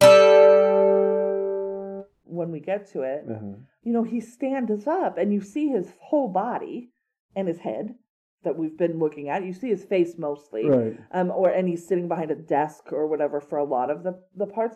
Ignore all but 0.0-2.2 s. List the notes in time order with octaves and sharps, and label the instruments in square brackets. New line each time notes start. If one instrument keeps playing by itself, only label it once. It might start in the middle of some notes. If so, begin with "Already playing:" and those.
[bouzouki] G3 A4